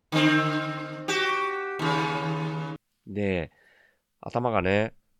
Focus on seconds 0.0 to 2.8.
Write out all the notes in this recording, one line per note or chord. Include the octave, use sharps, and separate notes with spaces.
D3 C4
F#4 G4
D#2 C#3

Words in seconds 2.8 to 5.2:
で、頭がね、